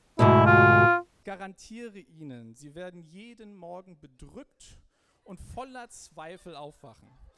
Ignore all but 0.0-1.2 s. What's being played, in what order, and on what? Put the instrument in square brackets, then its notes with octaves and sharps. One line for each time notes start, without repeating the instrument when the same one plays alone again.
[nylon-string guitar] D2 G#2 B2 [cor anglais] E4
[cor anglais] F4